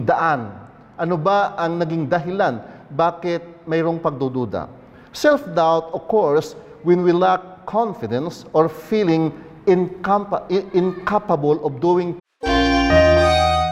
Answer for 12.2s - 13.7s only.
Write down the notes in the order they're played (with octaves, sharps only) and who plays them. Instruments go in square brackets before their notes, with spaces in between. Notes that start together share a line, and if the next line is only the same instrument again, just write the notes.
[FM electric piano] A#1 A#4 [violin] C#4 F4 [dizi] G5
[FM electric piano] E2 E3 [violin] F4 [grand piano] D#5
[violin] F#5 D#6